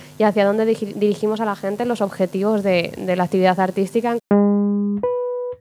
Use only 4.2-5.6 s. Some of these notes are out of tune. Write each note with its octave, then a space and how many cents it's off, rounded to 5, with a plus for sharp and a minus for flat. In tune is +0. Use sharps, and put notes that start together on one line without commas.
G#3 -35
B4 -5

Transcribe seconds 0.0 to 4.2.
y hacia dónde dirigimos a la gente los objetivos de, de la actividad artística en